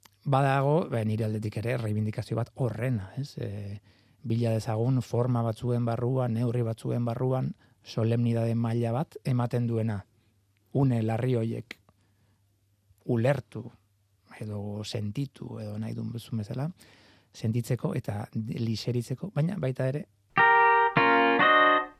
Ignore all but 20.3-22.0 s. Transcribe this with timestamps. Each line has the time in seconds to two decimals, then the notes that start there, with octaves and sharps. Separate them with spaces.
20.38 G4 A#4
20.97 A#3 C#4 F4
21.39 D4 F#4 C5 D#5